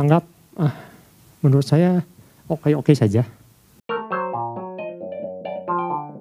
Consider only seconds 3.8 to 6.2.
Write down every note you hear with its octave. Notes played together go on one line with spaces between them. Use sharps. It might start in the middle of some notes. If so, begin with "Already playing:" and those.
A3 A#4
F#3 C5
A#2
F#3
F3 D#5
F#2
D5
F#2
F#2 D5
F3
G5
D3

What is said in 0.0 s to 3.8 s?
anggap, ah, menurut saya oke-oke saja,